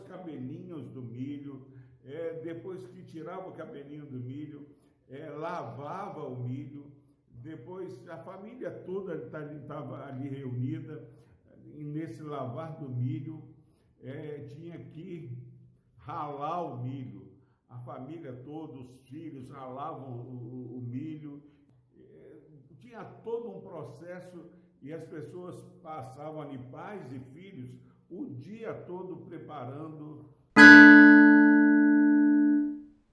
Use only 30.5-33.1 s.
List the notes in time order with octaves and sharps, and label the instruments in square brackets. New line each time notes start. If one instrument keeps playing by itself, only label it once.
[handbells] A3 D4 F#6 G#6 B6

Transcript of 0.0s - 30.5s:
cabelinhos do milho, é, depois que tirava o cabelinho do milho, é, lavava o milho, depois a família toda estava ali reunida, nesse lavar do milho, é, tinha que ralar o milho. A família toda, os filhos ralavam o, o milho tinha todo um processo e as pessoas passavam ali, pais e filhos, o dia todo preparando